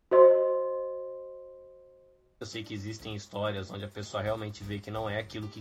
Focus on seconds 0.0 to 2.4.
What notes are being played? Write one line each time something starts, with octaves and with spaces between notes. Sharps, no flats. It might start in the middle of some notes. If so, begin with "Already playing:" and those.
F#4 C5 D#5 C6